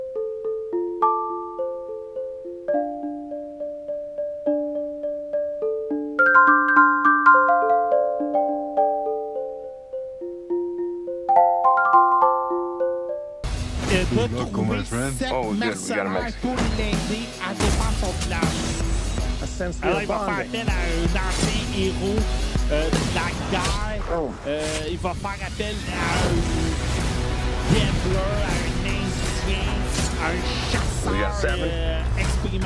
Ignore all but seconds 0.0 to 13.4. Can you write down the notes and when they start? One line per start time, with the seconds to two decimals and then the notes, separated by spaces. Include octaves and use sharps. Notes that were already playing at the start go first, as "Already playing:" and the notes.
Already playing: C5
0.16 A4
0.45 A4
0.73 F4
1.01 A4 A5 D6
1.30 F4
1.59 C5
1.89 A4
2.16 C5
2.45 F4
2.68 D5
2.74 D4 F5
3.03 D4
3.31 D5
3.60 D5
3.88 D5
4.18 D5
4.46 D4 D5
4.75 D5
5.03 D5
5.33 D5
5.62 A4
5.91 D4
6.19 C5 F6
6.26 G6
6.35 C6 F6
6.47 D4 D6 G6
6.68 G6
6.76 D4 C6 F6
7.05 D4 D6 G6
7.26 C6 F6
7.34 C5
7.49 F5
7.62 A4
7.70 F5
7.91 C5 D5
8.20 D4
8.34 D5 G5
8.49 D4
8.77 A4 D5 G5
9.06 A4
9.35 C5
9.64 C5
9.93 C5
10.21 F4
10.50 F4
10.78 F4
11.07 C5
11.29 G5
11.36 C5 F5 A5
11.64 C5 G5 C6
11.77 F6
11.85 D6
11.93 F4 G5 C6
12.12 C6
12.22 C5 A5 D6
12.50 F4
12.80 C5
13.09 D5